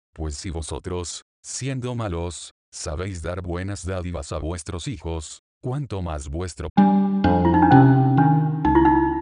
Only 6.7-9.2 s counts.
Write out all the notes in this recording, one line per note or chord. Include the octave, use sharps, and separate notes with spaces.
G3 D4
F2 D4
E4
D#4
D4
C3 C#4
D#3 D4
C#2 D#4
E4
D#4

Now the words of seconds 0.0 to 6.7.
Pues si vosotros, siendo malos, sabéis dar buenas dádivas a vuestros hijos, cuánto más vuestro